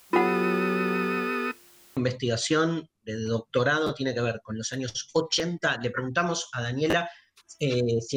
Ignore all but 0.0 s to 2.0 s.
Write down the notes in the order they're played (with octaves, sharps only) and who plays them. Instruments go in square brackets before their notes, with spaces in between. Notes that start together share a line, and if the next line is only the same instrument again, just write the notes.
[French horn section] F#3 [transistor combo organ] B3 A4 D#6 [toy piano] F4 F#5 [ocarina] G4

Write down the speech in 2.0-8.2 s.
investigación, de doctorado, tiene que ver con los años 80. Le preguntamos a Daniela eh, si